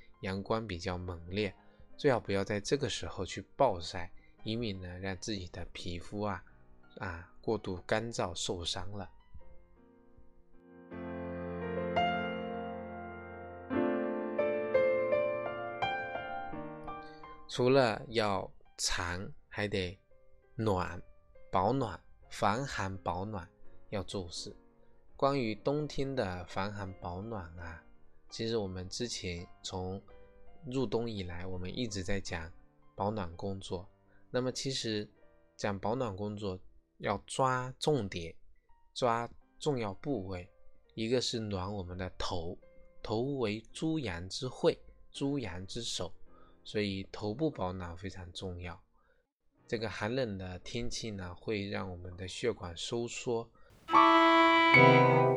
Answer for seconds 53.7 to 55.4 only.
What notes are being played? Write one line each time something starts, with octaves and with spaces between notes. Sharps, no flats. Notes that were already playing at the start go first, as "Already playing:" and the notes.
E4 A5 C#6 D6
C3 D#3 B3 C#7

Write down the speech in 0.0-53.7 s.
阳光比较猛烈，最好不要在这个时候去暴晒，以免呢让自己的皮肤啊啊过度干燥受伤了。除了要长，还得暖，保暖，防寒保暖要重视。关于冬天的防寒保暖啊，其实我们之前从入冬以来，我们一直在讲保暖工作。那么其实讲保暖工作要抓重点，抓重要部位。一个是暖我们的头，头为诸阳之会，诸阳之首。所以头部保暖非常重要。这个寒冷的天气呢，会让我们的血管收缩。